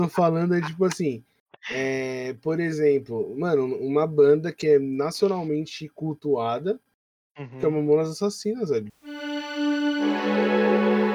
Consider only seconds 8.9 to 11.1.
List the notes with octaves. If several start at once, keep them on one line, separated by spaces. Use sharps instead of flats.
D4 F#6
G#3 F#4 A4 B4 C#5 G#5